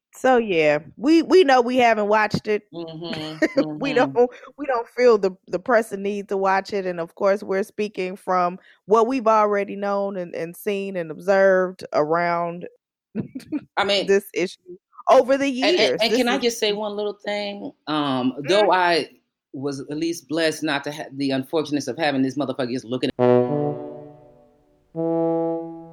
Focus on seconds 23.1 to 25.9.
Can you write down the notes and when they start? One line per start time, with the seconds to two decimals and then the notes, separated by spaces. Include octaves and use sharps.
23.19 B2
23.49 D3
24.96 E3